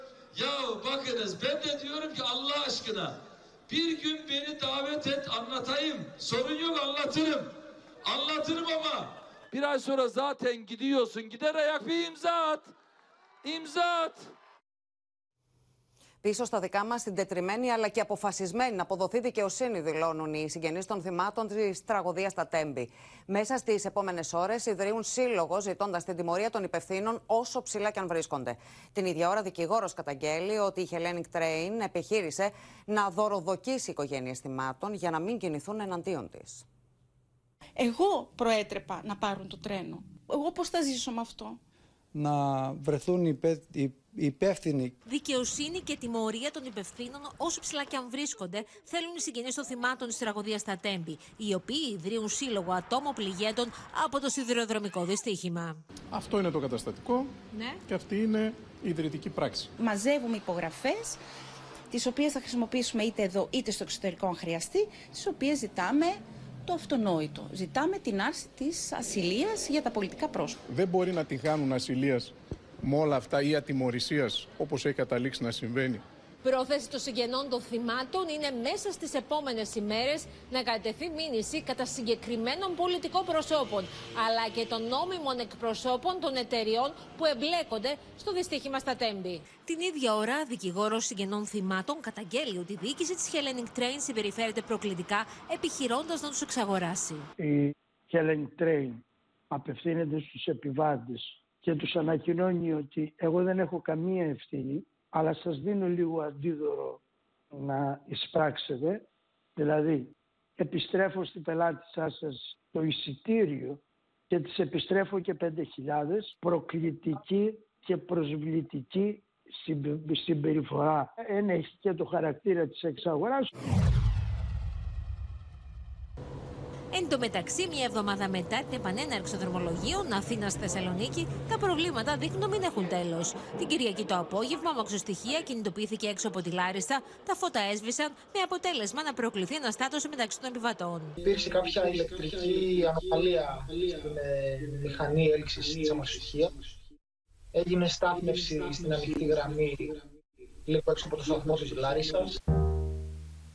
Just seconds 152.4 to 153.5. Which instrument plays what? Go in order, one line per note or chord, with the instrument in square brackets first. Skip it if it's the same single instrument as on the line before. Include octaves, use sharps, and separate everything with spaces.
[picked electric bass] D#2